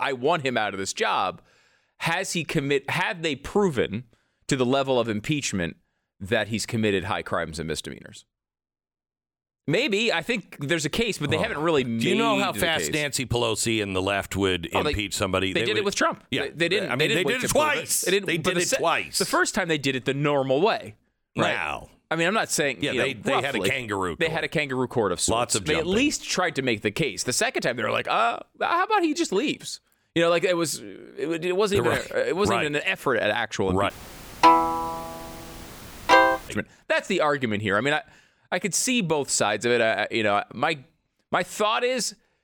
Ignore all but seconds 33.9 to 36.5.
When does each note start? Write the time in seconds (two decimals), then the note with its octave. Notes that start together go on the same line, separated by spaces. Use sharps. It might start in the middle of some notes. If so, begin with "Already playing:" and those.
34.43 E3 B3 E4
36.09 E4 G4 C5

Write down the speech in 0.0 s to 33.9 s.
I want him out of this job. Has he commit? Have they proven to the level of impeachment that he's committed high crimes and misdemeanors? Maybe I think there's a case, but they haven't really. Oh. Do you know how fast. Nancy Pelosi and the left would Oh, they- impeach somebody? They, did would- it with Trump. Yeah, they, they didn't. I mean, they, didn't they did it twice. They, didn't, but did the it se- twice. The first time they did it the normal way. Right? Wow. I mean, I'm not saying. Yeah, you know, they- they had a roughly, kangaroo They court. had a kangaroo court of sorts. Lots of They at jumping. least tried to make the case. The second time they were like, "Uh, how about he just leaves?" You know, like it was. It, it wasn't even. Right. A, it wasn't Right. even an effort at actual Right.